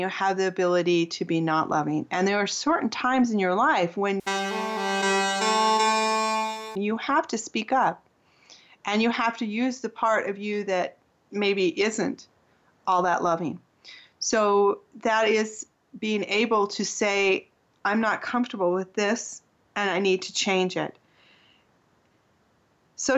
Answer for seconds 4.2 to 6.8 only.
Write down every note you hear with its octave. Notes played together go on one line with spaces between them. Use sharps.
G3
A3
G3
G3
A3
A3